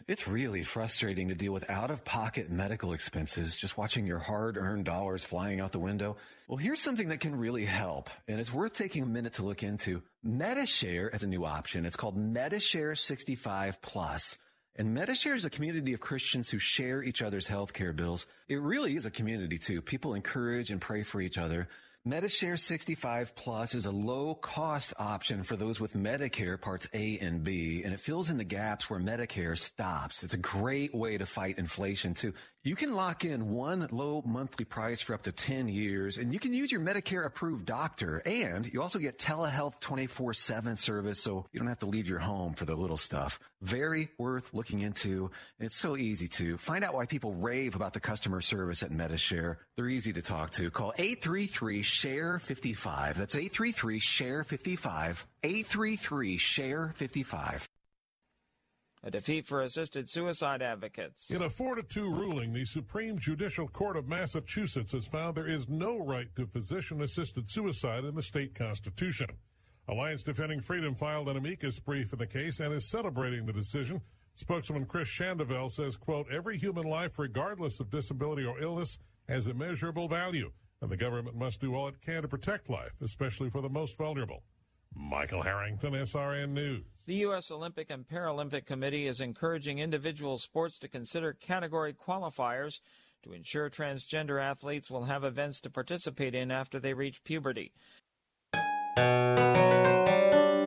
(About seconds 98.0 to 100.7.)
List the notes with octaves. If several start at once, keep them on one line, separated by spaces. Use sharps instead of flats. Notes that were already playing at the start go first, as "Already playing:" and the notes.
G#5
B2
B3
F#3
B4
C5
G3
D4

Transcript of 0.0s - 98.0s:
It's really frustrating to deal with out of pocket medical expenses, just watching your hard earned dollars flying out the window. Well, here's something that can really help, and it's worth taking a minute to look into. Medi-Share as a new option. It's called Medi-Share 65 Plus. And Medi-Share is a community of Christians who share each other's healthcare bills. It really is a community too. People encourage and pray for each other. Medi-Share 65 Plus is a low cost option for those with Medicare parts A and B, and it fills in the gaps where Medicare stops. It's a great way to fight inflation too. You can lock in one low monthly price for up to 10 years, and you can use your Medicare approved doctor, and you also get telehealth 24 7 service, so you don't have to leave your home for the little stuff. Very worth looking into. And It's so easy to find out why people rave about the customer service at Medi-Share. They're easy to talk to. Call 833 share 55. That's 833 share 55. 833 share 55. A defeat for assisted suicide advocates. In a 4 to 2 ruling, the Supreme Judicial Court of Massachusetts has found there is no right to physician assisted suicide in the state constitution. Alliance Defending Freedom filed an amicus brief in the case and is celebrating the decision. Spokesman Chris Schandevel says, quote, every human life, regardless of disability or illness, has immeasurable value, and the government must do all it can to protect life, especially for the most vulnerable. Michael Harrington, SRN News. The U.S. Olympic and Paralympic Committee is encouraging individual sports to consider category qualifiers to ensure transgender athletes will have events to participate in after they reach puberty.